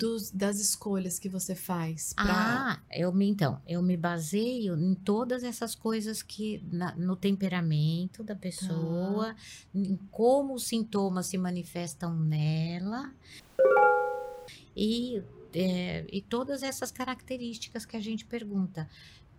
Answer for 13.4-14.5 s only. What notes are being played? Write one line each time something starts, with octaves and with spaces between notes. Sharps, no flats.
C5
G#4
B4
G#5
B4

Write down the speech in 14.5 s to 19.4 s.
e, é, e todas essas características que a gente pergunta.